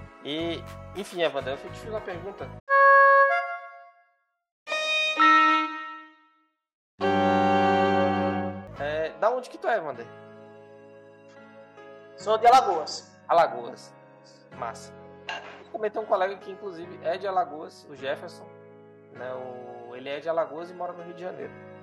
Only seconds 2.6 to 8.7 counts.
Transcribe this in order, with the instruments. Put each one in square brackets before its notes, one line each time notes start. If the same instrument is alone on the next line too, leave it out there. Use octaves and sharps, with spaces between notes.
[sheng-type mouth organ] C#5
F5
[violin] D#5
[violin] D#4 [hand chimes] E6 A#6
[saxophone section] G2 F#3 C#5 [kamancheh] G4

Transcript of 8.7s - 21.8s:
É, da onde que tu é, Evander? Sou de Alagoas. Alagoas. Massa. também tem um colega que, inclusive, é de Alagoas, o Jefferson. Né? O, ele é de Alagoas e mora no Rio de Janeiro.